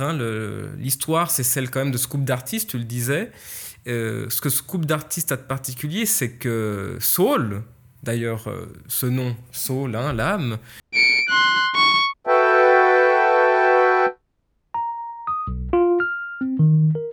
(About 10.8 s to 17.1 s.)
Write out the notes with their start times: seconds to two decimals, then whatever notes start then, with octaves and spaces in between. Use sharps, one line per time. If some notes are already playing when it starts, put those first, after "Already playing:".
10.94 C#7 D7
11.29 C6 F#6
11.75 C#6
12.27 F#4 A4 B4 E5 G5 A5
14.74 A#5
15.27 D#6
15.47 B1
15.73 F4
16.00 F6
16.41 C4
16.59 D#3
16.95 A#4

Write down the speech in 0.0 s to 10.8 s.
Hein, l'histoire, c'est celle quand même de ce couple d'artistes, tu le disais. Euh, ce que ce couple d'artistes a de particulier, c'est que Saul, d'ailleurs euh, ce nom, Saul, hein, l'âme,